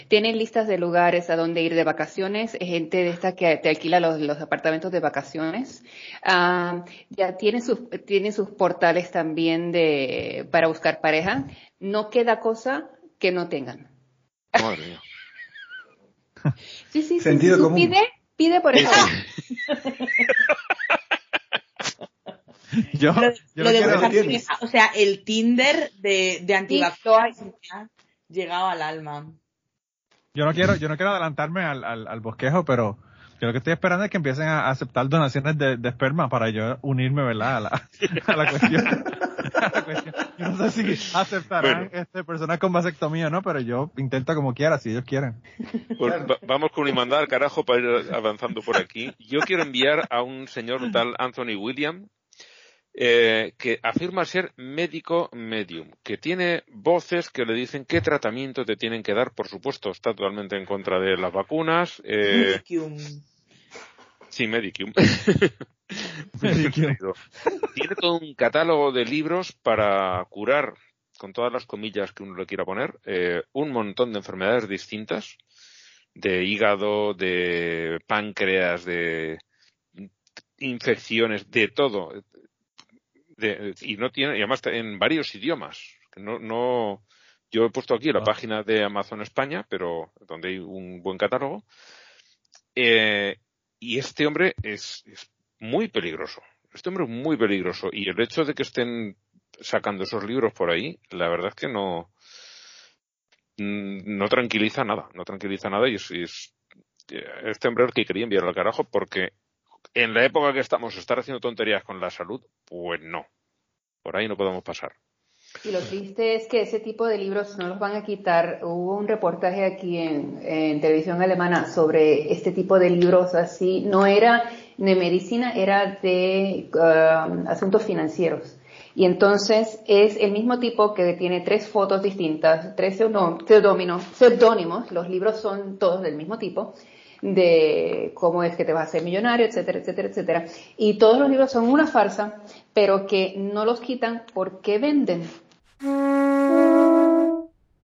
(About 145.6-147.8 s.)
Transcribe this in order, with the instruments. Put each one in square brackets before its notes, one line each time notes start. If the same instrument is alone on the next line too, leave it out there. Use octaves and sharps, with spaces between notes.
[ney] C#4
[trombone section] D#4 E4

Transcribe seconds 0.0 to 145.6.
Tienen listas de lugares a donde ir de vacaciones, gente de esta que te alquila los, los apartamentos de vacaciones. Ah, ya tienen sus, tienen sus portales también de, para buscar pareja. No queda cosa que no tengan. Madre mía. Sí, sí, sí. Sentido Tú común. Pide, pide por eso. Yo, Lo, yo lo no de quiero- buscar tienes. pareja, o sea, el Tinder de, de antivacunas llegado al alma. Yo no quiero, yo no quiero adelantarme al, al, al bosquejo, pero yo lo que estoy esperando es que empiecen a aceptar donaciones de, de esperma para yo unirme, ¿verdad? A la, a la cuestión. A la cuestión. Yo no sé si aceptarán Bueno. este, personas con vasectomía o no, pero yo intento como quiera, si ellos quieren. Pues va- vamos con una al carajo para ir avanzando por aquí. Yo quiero enviar a un señor tal Anthony William, eh, que afirma ser médico medium, que tiene voces que le dicen qué tratamiento te tienen que dar. Por supuesto, está totalmente en contra de las vacunas. Eh, Medicum. sí, Medicum. Tiene todo un catálogo de libros para curar, con todas las comillas que uno le quiera poner, eh, un montón de enfermedades distintas, de hígado, de páncreas, de infecciones, de todo. De- y no tiene, y además en varios idiomas. No, no, yo he puesto aquí la Ah. página de Amazon España, pero donde hay un buen catálogo. Eh, y este hombre es, es muy peligroso. Este hombre es muy peligroso. Y el hecho de que estén sacando esos libros por ahí, la verdad es que no, mm, no tranquiliza nada. No tranquiliza nada y es, es- este hombre es el que quería enviar al carajo porque en la época que estamos estar haciendo tonterías con la salud, pues no. Por ahí no podemos pasar. Y lo triste es que ese tipo de libros no los van a quitar. Hubo un reportaje aquí en, en televisión alemana sobre este tipo de libros así. No era de medicina, era de um, asuntos financieros. Y entonces es el mismo tipo que tiene tres fotos distintas, tres pseudó- pseudóminos- seudónimos. Los libros son todos del mismo tipo. De cómo es que te vas a hacer millonario, etcétera, etcétera, etcétera. Y todos los libros son una farsa, pero que no los quitan porque venden.